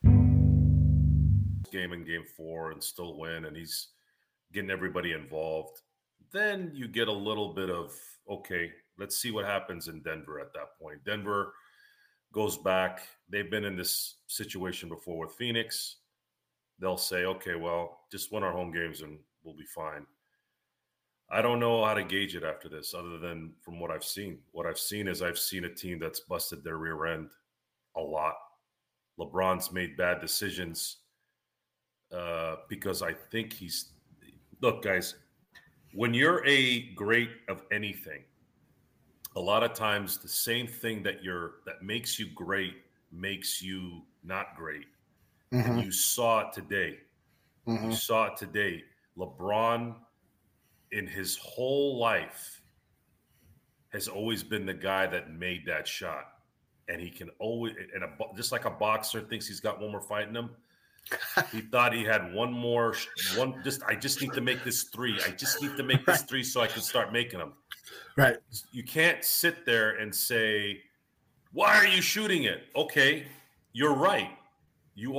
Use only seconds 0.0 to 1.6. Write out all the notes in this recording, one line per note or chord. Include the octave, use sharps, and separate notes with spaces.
D2 G2 B3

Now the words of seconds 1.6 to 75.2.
game in game four and still win and he's getting everybody involved, then you get a little bit of, okay, let's see what happens in Denver at that point. Denver goes back. They've been in this situation before with Phoenix. They'll say, okay, well, just win our home games and we'll be fine. I don't know how to gauge it after this, other than from what I've seen. What I've seen is I've seen a team that's busted their rear end a lot. LeBron's made bad decisions uh, because I think he's. Look, guys, when you're a great of anything, a lot of times the same thing that you're that makes you great makes you not great. And Mhm. you saw it today. You Mhm. saw it today. LeBron, in his whole life, has always been the guy that made that shot, and he can always and a, just like a boxer thinks he's got one more fight in him. He thought he had one more, one. Just I just need to make this three. I just need to make this three so I can start making them. Right. You can't sit there and say, "Why are you shooting it?" Okay, you're right. You